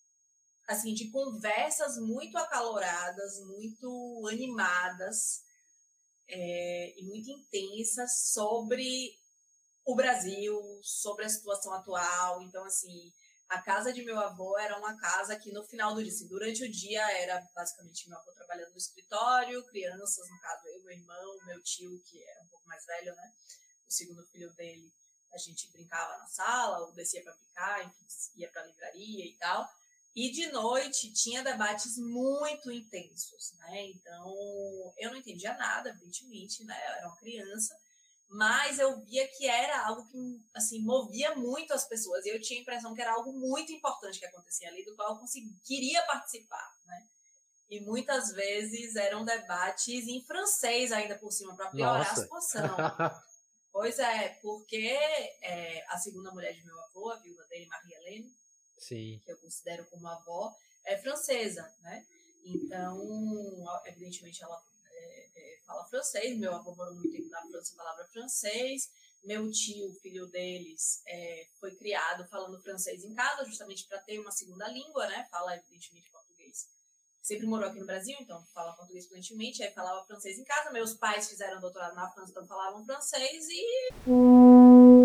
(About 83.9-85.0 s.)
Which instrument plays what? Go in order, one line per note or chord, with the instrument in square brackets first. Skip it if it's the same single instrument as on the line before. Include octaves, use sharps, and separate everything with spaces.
[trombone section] B3